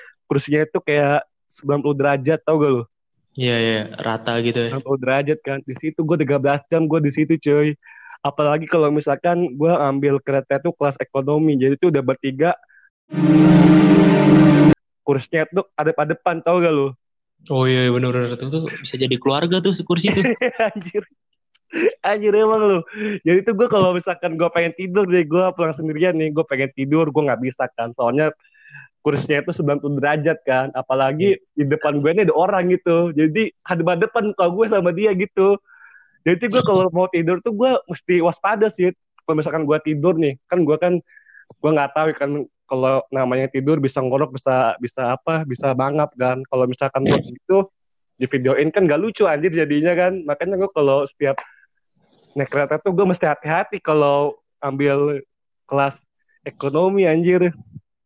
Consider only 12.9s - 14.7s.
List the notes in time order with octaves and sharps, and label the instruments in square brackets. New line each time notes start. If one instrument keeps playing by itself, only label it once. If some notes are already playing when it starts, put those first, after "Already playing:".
[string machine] D3 F3 G3 D4 D#4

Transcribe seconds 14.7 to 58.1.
kursinya tuh ada pada depan tau gak lo Oh iya benar-benar itu tuh bisa jadi keluarga tuh kursi itu. anjir Anjir emang lu. Jadi tuh gue kalau misalkan gue pengen tidur deh, gue pulang sendirian nih, gue pengen tidur, gue nggak bisa kan. Soalnya kursinya itu 90 derajat kan. Apalagi di depan gue ini ada orang gitu. Jadi hadap depan kalau gue sama dia gitu. Jadi gue kalau mau tidur tuh gue mesti waspada sih. Kalau misalkan gue tidur nih, kan gue kan gue nggak tahu kan kalau namanya tidur bisa ngorok bisa bisa apa bisa bangap kan kalau misalkan gue gitu di videoin kan gak lucu anjir jadinya kan makanya gue kalau setiap naik kereta tuh gue mesti hati-hati kalau ambil kelas ekonomi anjir.